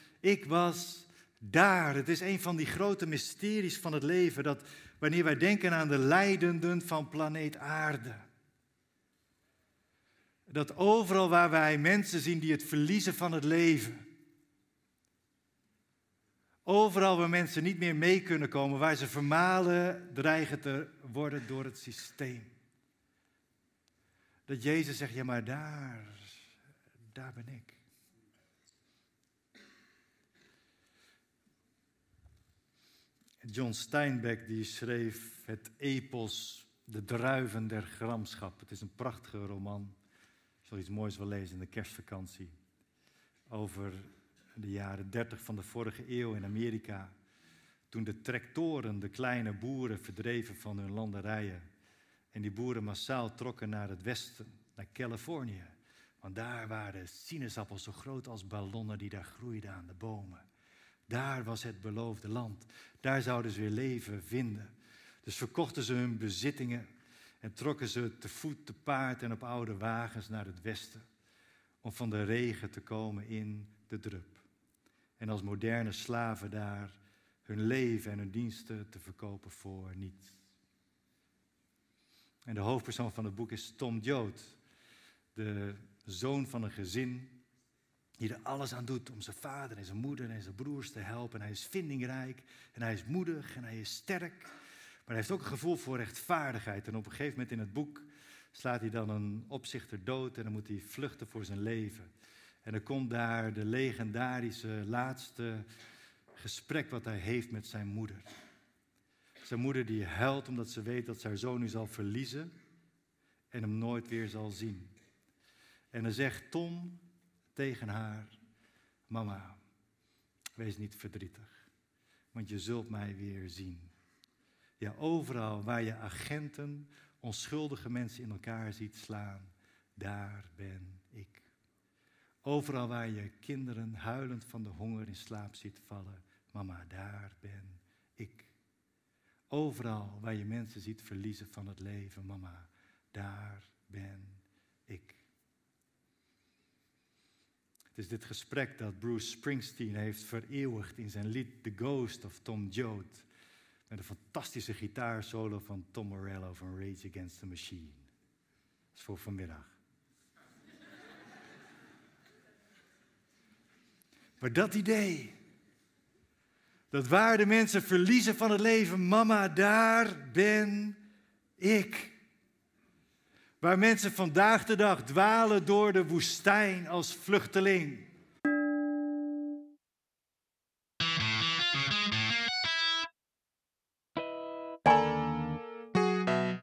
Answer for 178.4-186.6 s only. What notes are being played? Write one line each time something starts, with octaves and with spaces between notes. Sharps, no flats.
D4
E3
A2
E3
F4
C#3
G#3
A2
A#3
F#5
E4
E4 B4 D#5
D#2 D3 A#3 A4 D5 G#5 A#5 B5
F#3 F#4 G#4
B2 E5